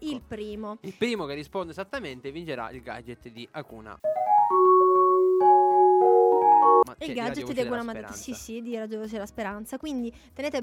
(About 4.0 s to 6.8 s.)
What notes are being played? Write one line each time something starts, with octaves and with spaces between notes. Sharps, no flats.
D#5
F#5
G#5
A#5
F#4 C#6
C#6
C#5
C#6
F#4
C#5 G#5
F#4 G#5
A#4 C#5 F#5
D#4 A#5
G#5
A#5
F#4 A#4 C#5 C#6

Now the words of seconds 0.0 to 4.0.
il primo. Il primo che risponde esattamente vincerà il gadget di Akuna.